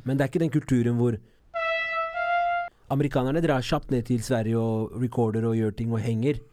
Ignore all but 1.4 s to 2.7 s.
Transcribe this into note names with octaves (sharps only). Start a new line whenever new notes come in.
E5
F5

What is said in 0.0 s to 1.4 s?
Men det er ikke den kulturen hvor